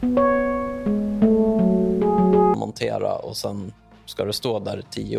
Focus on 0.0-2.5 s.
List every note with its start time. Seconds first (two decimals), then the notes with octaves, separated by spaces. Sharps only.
0.03 B3
0.17 C#5
0.86 G#3
1.22 A3
1.59 F#3
2.02 G#4
2.18 F#3
2.33 G#4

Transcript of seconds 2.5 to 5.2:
montera och sen ska du stå där tio